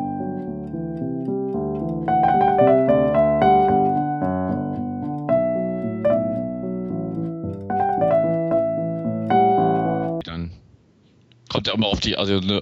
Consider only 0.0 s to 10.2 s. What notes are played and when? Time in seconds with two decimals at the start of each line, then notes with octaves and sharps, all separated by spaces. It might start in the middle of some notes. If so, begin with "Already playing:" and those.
Already playing: G1 G5
0.20 F#3
0.47 D2
0.73 E3
1.01 C3
1.28 G3
1.54 D2
1.81 E3
2.07 D2 F#5
2.23 G5
2.28 F#5
2.34 G3
2.41 G5
2.48 F#5
2.58 C3 D5
2.67 E5
2.87 D2 D5
3.15 D2 E5
3.42 G3 F#5
3.68 G1 F#5
3.96 D3
4.21 F#2
4.48 G1
4.76 G1
5.02 D3
5.29 B1 E5
5.56 F#3
5.83 A2
6.05 D5
6.10 B1 E5
6.36 B1
6.63 F#3
6.90 A1
7.17 E3
7.43 G2
7.70 G3 F#5
7.80 G5
7.89 F#5
7.97 A1 D5
8.11 E5
8.24 E3
8.51 A1 E5
8.77 E3
9.04 A2
9.30 G3 F#5
9.57 A1
9.85 E3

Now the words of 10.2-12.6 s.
dann. Kommt ja immer auf die, also ne,